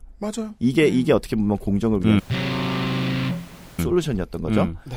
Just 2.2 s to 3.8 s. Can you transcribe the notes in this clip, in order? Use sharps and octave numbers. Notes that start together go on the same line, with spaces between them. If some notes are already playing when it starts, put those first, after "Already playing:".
C3 F#3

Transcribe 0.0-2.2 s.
맞아요. 이게 이게 어떻게 보면 공정을 위한 음.